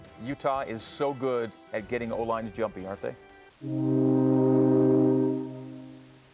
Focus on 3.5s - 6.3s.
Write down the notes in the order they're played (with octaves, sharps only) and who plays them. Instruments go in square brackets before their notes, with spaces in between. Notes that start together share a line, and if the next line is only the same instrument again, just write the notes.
[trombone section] C3 D#4